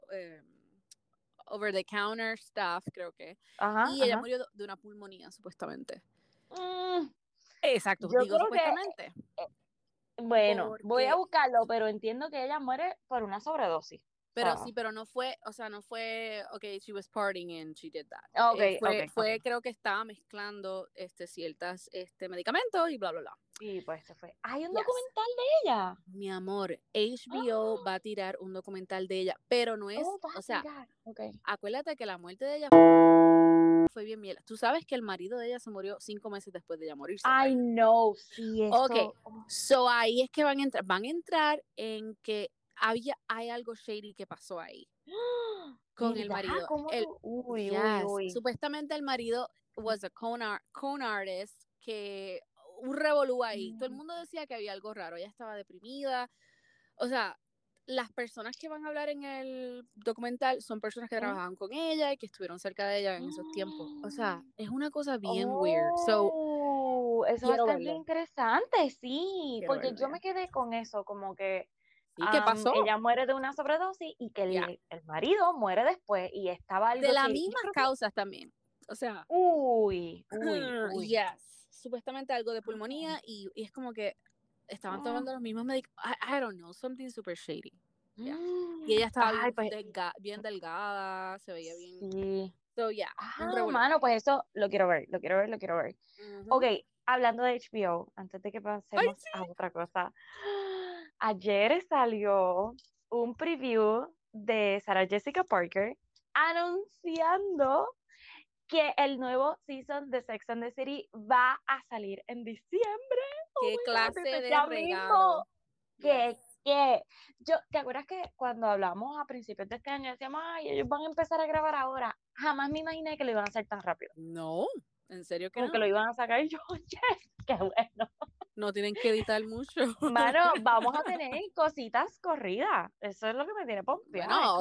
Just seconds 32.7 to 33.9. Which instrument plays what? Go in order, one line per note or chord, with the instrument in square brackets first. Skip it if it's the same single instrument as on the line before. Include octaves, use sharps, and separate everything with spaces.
[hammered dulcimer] E3